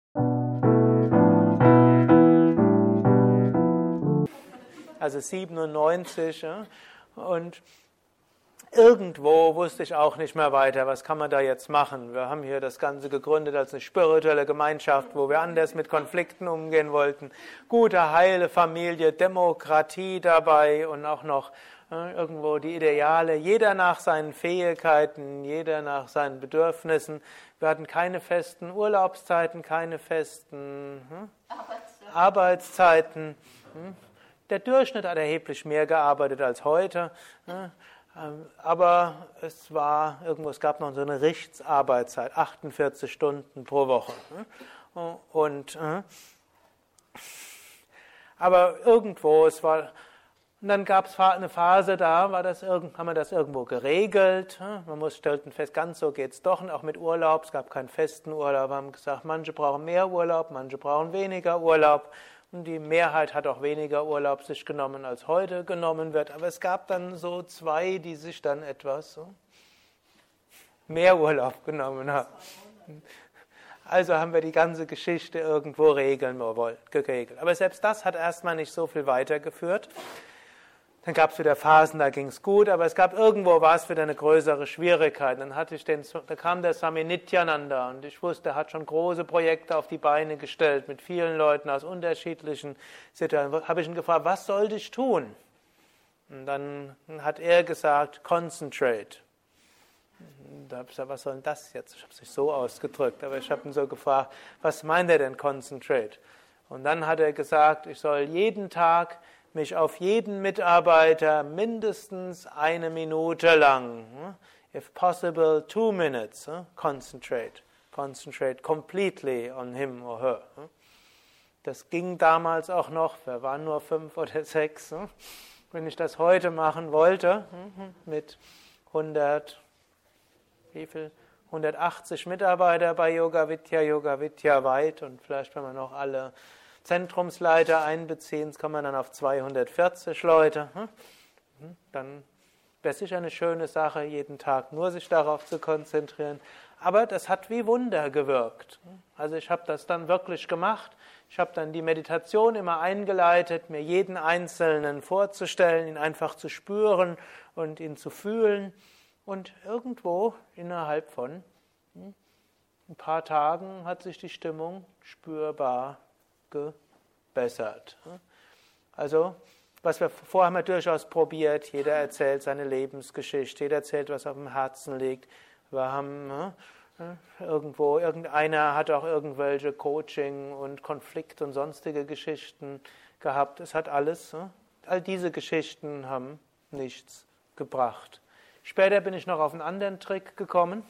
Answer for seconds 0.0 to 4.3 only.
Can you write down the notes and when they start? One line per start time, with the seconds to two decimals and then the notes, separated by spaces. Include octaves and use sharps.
0.15 B2 B3 D4
0.63 B2 A3 E4
1.11 A2 F3 B3 D4
1.60 B2 B3 E4
2.08 E3 B3 E4
2.57 A2 G3 D4
3.05 B2 G3 D4
3.53 F3 B3 E4
4.02 D3 F3 A3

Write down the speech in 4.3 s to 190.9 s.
also 97. Hm, und Irgendwo wusste ich auch nicht mehr weiter, was kann man da jetzt machen. Wir haben hier das Ganze gegründet als eine spirituelle Gemeinschaft, wo wir anders mit Konflikten umgehen wollten. Gute, heile Familie, Demokratie dabei und auch noch irgendwo die Ideale. Jeder nach seinen Fähigkeiten, jeder nach seinen Bedürfnissen. Wir hatten keine festen Urlaubszeiten, keine festen hm, Arbeitszeiten. Arbeitszeiten. Hm. Der Durchschnitt hat erheblich mehr gearbeitet als heute. Hm. Ähm, aber es war irgendwo, es gab noch so eine Richtsarbeitszeit, 48 Stunden pro Woche. Ne? Und, äh, aber irgendwo, es war, und dann gab es eine Phase, da war das haben wir das irgendwo geregelt. Ne? Man muss stellten fest, ganz so geht's doch, auch mit Urlaub. Es gab keinen festen Urlaub. Wir haben gesagt, manche brauchen mehr Urlaub, manche brauchen weniger Urlaub. Die Mehrheit hat auch weniger Urlaub sich genommen, als heute genommen wird. Aber es gab dann so zwei, die sich dann etwas so mehr Urlaub genommen haben. Also haben wir die ganze Geschichte irgendwo regeln geregelt. Aber selbst das hat erstmal nicht so viel weitergeführt. Dann gab es wieder Phasen, da ging es gut, aber es gab irgendwo war es wieder eine größere Schwierigkeit. Dann hatte ich den, da kam der Swami Nityananda und ich wusste, er hat schon große Projekte auf die Beine gestellt mit vielen Leuten aus unterschiedlichen Situationen. Habe ich ihn gefragt, was sollte ich tun? Und dann hat er gesagt, concentrate. Da habe ich gesagt, was soll denn das jetzt? Ich habe es nicht so ausgedrückt, aber ich habe ihn so gefragt, was meint er denn concentrate? Und dann hat er gesagt, ich soll jeden Tag mich auf jeden Mitarbeiter mindestens eine Minute lang, if possible two minutes, concentrate, concentrate completely on him or her. Das ging damals auch noch, wir waren nur fünf oder sechs. Wenn ich das heute machen wollte, mit 100, wie viel? 180 Mitarbeiter bei Yoga Vidya, Yoga Vidya weit und vielleicht, wenn man noch alle Zentrumsleiter einbeziehen, kann man dann auf 240 Leute. Hm? Hm? Dann wäre sicher eine schöne Sache, jeden Tag nur sich darauf zu konzentrieren. Aber das hat wie Wunder gewirkt. Also ich habe das dann wirklich gemacht. Ich habe dann die Meditation immer eingeleitet, mir jeden Einzelnen vorzustellen, ihn einfach zu spüren und ihn zu fühlen. Und irgendwo innerhalb von hm, ein paar Tagen hat sich die Stimmung spürbar gebessert. Also, was wir vorher haben wir durchaus probiert, jeder erzählt seine Lebensgeschichte, jeder erzählt, was auf dem Herzen liegt. Wir haben ne, irgendwo, irgendeiner hat auch irgendwelche Coaching und Konflikt und sonstige Geschichten gehabt. Es hat alles, ne, all diese Geschichten haben nichts gebracht. Später bin ich noch auf einen anderen Trick gekommen.